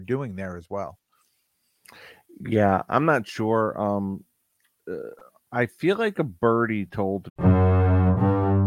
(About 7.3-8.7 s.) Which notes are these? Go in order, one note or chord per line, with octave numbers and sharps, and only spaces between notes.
F#2
G2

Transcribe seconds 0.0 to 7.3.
doing there as well. Yeah i'm not sure um uh, i feel like a birdie told